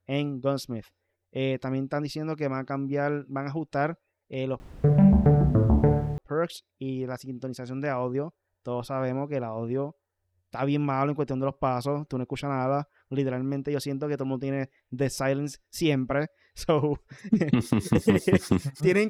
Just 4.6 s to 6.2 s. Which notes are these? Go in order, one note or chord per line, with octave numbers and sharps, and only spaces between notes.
D3
G3
D2
D3
B1
A2
D2
D3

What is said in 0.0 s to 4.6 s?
en Gunsmith. También están diciendo que van a cambiar, van a ajustar los